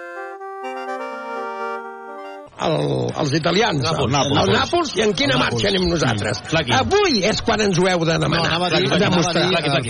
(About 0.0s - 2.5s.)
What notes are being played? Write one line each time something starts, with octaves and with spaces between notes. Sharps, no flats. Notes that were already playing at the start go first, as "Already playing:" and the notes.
Already playing: F4 C5
G4
G4
C4 A#5 D6
F5 A#5
C4 D5 G5
A#4 D5
A#3
G4
A#3
G4
D4
C6
F5 A#5